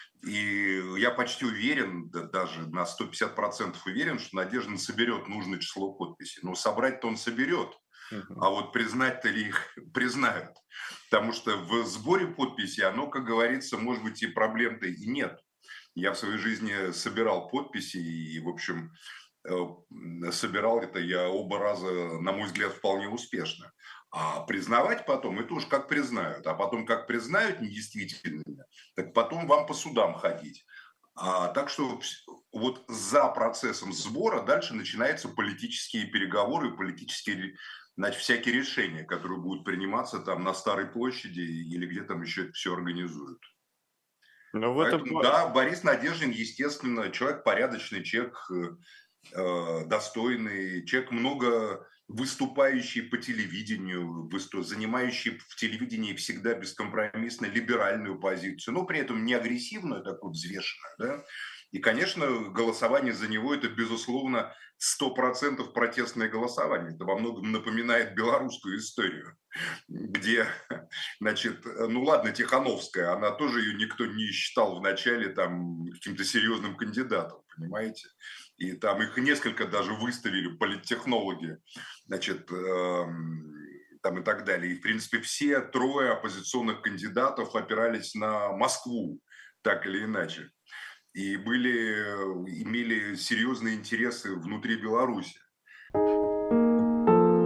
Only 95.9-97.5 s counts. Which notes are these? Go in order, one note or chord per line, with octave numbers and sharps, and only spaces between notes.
D#4 G#4
D#4
A#3
A#3
F3 A4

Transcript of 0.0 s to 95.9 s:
и я почти уверен, да, даже на 150% уверен, что Надежда соберет нужное число подписей. Но собрать-то он соберет, а вот признать-то ли их признают. Потому что в сборе подписей оно, как говорится, может быть и проблем-то и нет. Я в своей жизни собирал подписи и, в общем, собирал это я оба раза, на мой взгляд, вполне успешно. А признавать потом, это уж как признают. А потом, как признают недействительными, так потом вам по судам ходить. А, так что вот за процессом сбора дальше начинаются политические переговоры, политические значит, всякие решения, которые будут приниматься там на Старой площади или где там еще это все организуют. Но в этом... Поэтому, да, Борис Надеждин, естественно, человек порядочный, человек э, Э, достойный, человек много выступающий по телевидению, занимающий в телевидении всегда бескомпромиссно либеральную позицию, но при этом не агрессивную, такую взвешенную, да, и, конечно, голосование за него– это, безусловно, 100% протестное голосование. Это во многом напоминает белорусскую историю, где, значит, ну ладно, Тихановская, она тоже ее никто не считал вначале там каким-то серьезным кандидатом, понимаете? И там их несколько даже выставили, политтехнологи, значит, эм, там и так далее. И, в принципе, все трое оппозиционных кандидатов опирались на Москву, так или иначе и были, имели серьезные интересы внутри Беларуси.